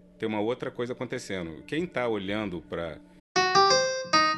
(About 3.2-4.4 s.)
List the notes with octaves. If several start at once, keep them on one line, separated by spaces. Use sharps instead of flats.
F#4
G4
C5
D#4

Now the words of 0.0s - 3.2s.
tem uma outra coisa acontecendo. Quem está olhando para